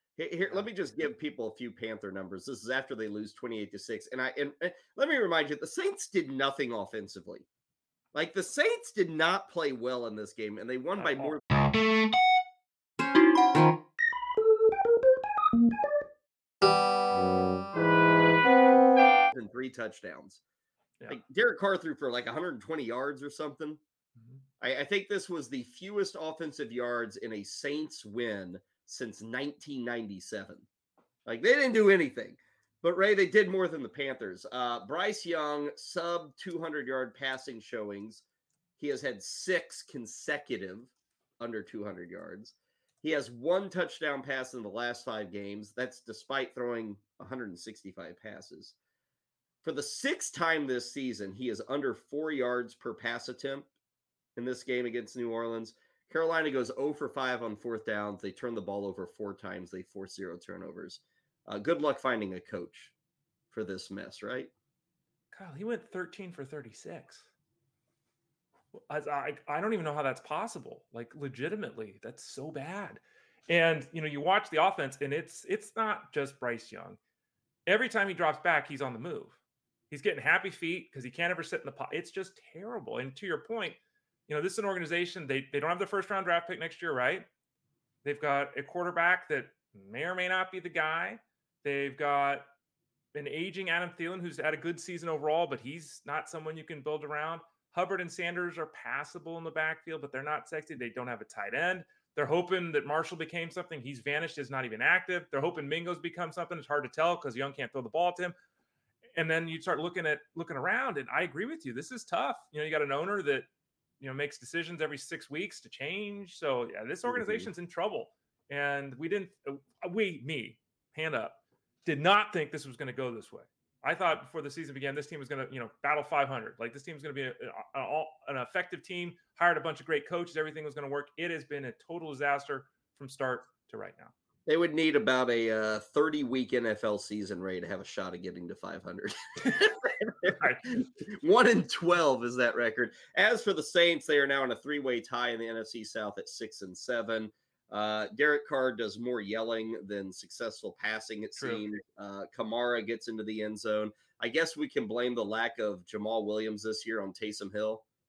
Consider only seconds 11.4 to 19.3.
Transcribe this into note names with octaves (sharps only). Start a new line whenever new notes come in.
C#2
A3
F#5
C#4 C5
D#4 E4 F#4
F#5 B5
D#3 F3 C#4
A#6
B5
A4
G5
A#4
C5
G#5
D#6
A#3
G#5
D5
G3 B3
F#2
G#2 E3 B4
B3 C4
D4 F5 G5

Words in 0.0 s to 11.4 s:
Here, let me just give people a few Panther numbers. This is after they lose 28 to 6. And I and, and let me remind you, the Saints did nothing offensively. Like the Saints did not play well in this game, and they won by more